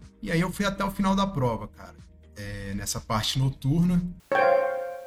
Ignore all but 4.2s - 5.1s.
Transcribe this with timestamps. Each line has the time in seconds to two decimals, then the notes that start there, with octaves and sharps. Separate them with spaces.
4.32 C#5
4.35 G5
4.39 C5
4.42 F5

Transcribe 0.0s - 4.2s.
E aí eu fui até o final da prova, cara. É, nessa parte noturna.